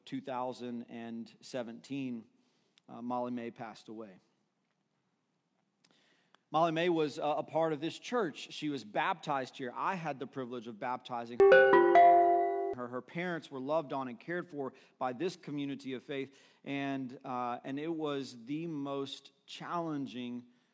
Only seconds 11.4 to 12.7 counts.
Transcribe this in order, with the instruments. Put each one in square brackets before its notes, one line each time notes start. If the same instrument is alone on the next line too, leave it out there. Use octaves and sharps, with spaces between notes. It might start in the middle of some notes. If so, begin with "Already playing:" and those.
Already playing: [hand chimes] G4
[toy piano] C5
F4
F5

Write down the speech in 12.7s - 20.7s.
her. Her parents were loved on and cared for by this community of faith, and, uh, and it was the most challenging